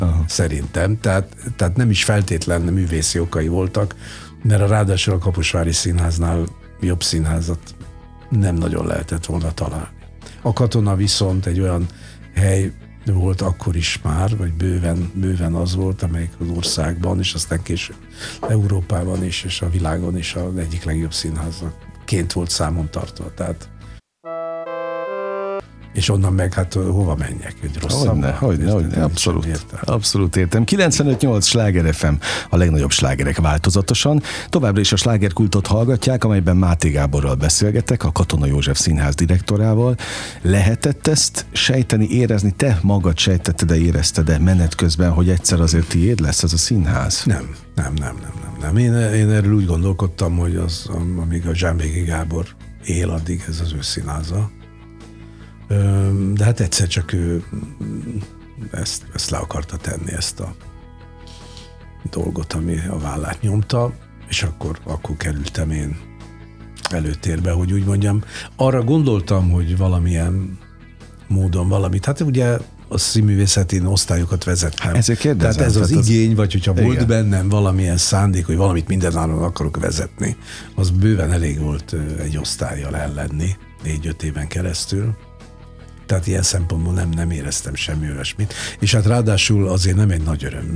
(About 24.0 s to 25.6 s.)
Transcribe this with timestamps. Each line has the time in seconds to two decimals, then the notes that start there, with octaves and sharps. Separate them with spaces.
24.25 E3 E5
24.66 E3 C5
25.07 G3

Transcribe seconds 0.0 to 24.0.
Aha. szerintem. Tehát, tehát nem is feltétlen művészi okai voltak, mert a ráadásul a Kaposvári Színháznál jobb színházat nem nagyon lehetett volna találni. A katona viszont egy olyan hely volt akkor is már, vagy bőven, bőven az volt, amelyik az országban, és aztán később Európában is, és a világon is az egyik legjobb színháznak ként volt számon tartva. Tehát